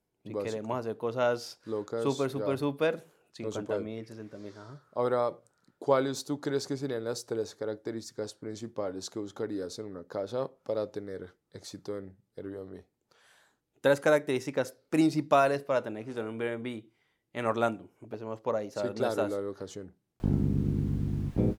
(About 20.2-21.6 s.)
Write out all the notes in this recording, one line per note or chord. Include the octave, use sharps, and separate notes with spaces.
G1 C#2
A#1 G#2 B2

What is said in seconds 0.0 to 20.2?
Si queremos hacer cosas súper, súper, súper, 50 mil, 60 mil. Ahora, ¿cuáles tú crees que serían las tres características principales que buscarías en una casa para tener éxito en Airbnb? Tres características principales para tener éxito en un Airbnb en Orlando. Empecemos por ahí. ¿sabes? Sí, claro, la locación.